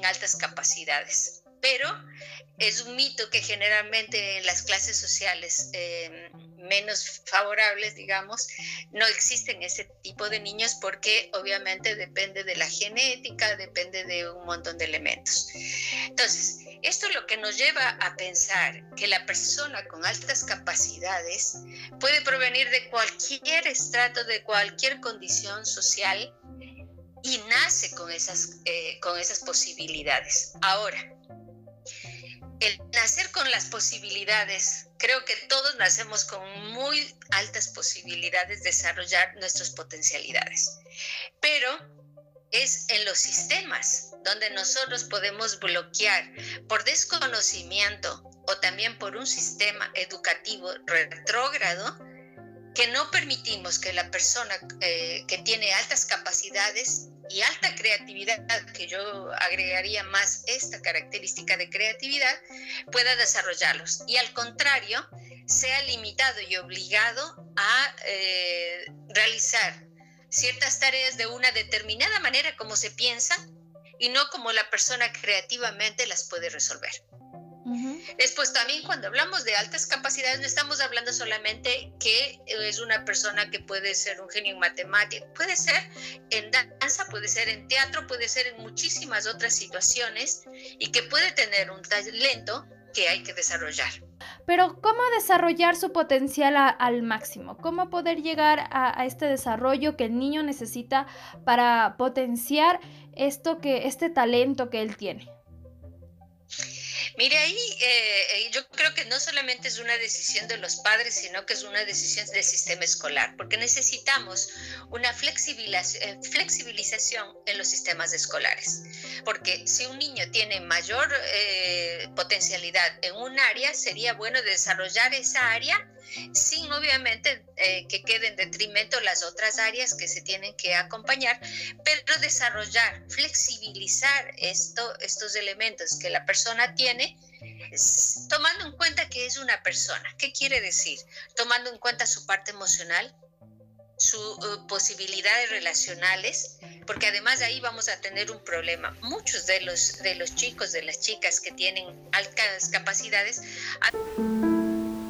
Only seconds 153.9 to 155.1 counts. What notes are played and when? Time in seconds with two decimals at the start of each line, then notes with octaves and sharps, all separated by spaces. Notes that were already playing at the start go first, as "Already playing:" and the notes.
153.94 A4
154.18 A3
154.43 E4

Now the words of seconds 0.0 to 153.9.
altas capacidades. Pero es un mito que generalmente en las clases sociales em, menos favorables, digamos, no existen ese tipo de niños porque obviamente depende de la genética, depende de un montón de elementos. Entonces, esto es lo que nos lleva a pensar que la persona con altas capacidades puede provenir de cualquier estrato, de cualquier condición social y nace con esas, eh, con esas posibilidades. Ahora, el nacer con las posibilidades, creo que todos nacemos con muy altas posibilidades de desarrollar nuestras potencialidades, pero es en los sistemas donde nosotros podemos bloquear por desconocimiento o también por un sistema educativo retrógrado que no permitimos que la persona eh, que tiene altas capacidades y alta creatividad, que yo agregaría más esta característica de creatividad, pueda desarrollarlos. Y al contrario, sea limitado y obligado a eh, realizar ciertas tareas de una determinada manera como se piensa y no como la persona creativamente las puede resolver. Después también cuando hablamos de altas capacidades no estamos hablando solamente que es una persona que puede ser un genio en matemáticas, puede ser en puede ser en teatro, puede ser en muchísimas otras situaciones y que puede tener un talento que hay que desarrollar. Pero ¿cómo desarrollar su potencial al máximo? ¿Cómo poder llegar a, este desarrollo que el niño necesita para potenciar esto que, este talento que él tiene? Mire, ahí eh, yo creo que no solamente es una decisión de los padres, sino que es una decisión del sistema escolar, porque necesitamos una flexibilización en los sistemas escolares. Porque si un niño tiene mayor eh, potencialidad en un área, sería bueno desarrollar esa área sin obviamente eh, que quede en detrimento las otras áreas que se tienen que acompañar, pero desarrollar, flexibilizar esto, estos elementos que la persona tiene, tomando en cuenta que es una persona. ¿Qué quiere decir? Tomando en cuenta su parte emocional, sus uh, posibilidades relacionales, porque además de ahí vamos a tener un problema. Muchos de los, de los chicos, de las chicas que tienen altas capacidades, a